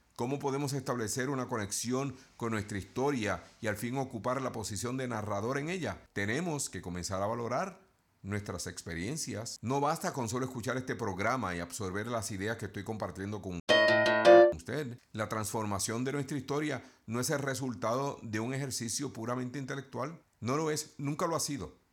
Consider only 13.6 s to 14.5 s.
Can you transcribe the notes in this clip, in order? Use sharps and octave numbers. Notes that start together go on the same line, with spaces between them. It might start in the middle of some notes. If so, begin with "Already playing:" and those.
A2 D#5
A2
A2
F3 D5